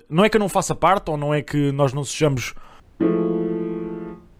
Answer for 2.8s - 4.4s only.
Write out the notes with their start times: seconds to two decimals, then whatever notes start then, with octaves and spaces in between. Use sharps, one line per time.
3.00 E3 F3 G#3 A3 E4